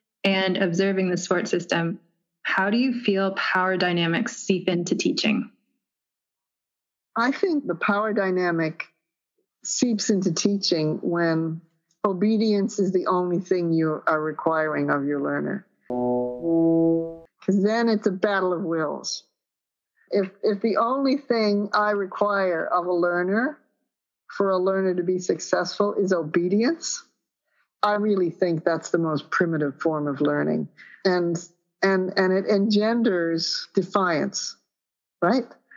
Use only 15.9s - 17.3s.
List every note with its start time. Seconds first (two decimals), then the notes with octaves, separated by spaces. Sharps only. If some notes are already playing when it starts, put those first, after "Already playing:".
Already playing: B2
16.42 E3